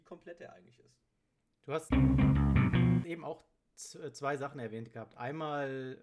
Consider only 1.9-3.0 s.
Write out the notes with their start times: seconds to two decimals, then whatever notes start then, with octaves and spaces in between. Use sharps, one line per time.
1.92 C2 C#3 C4 C#4
2.18 F#1 C#2 G#3 C4
2.35 C#2
2.55 B1 G#2 C3
2.73 B2 F3